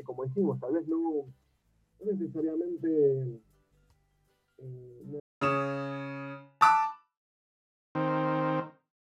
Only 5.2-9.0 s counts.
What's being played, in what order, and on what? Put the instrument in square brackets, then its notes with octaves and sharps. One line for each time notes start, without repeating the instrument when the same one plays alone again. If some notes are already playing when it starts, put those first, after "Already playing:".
[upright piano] C#3 C#5 D#6 E7
A5 B5 D6 E6 F#6
[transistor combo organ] D#3 C4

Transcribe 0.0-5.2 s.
y como dijimos, tal vez no, no necesariamente eh, una